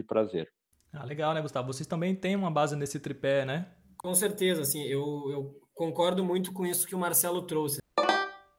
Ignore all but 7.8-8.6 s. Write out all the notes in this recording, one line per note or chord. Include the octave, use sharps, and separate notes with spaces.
D5
F#4
G4